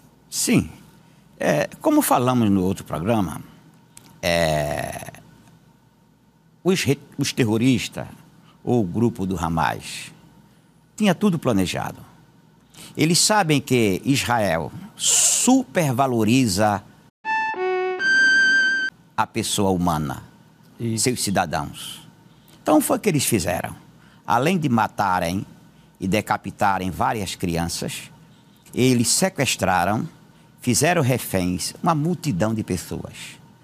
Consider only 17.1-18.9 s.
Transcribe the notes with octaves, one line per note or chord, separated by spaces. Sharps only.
A5
F#4
G6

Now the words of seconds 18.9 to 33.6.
a pessoa humana, Isso. seus cidadãos. Então foi o que eles fizeram. Além de matarem e decapitarem várias crianças, eles sequestraram, fizeram reféns uma multidão de pessoas,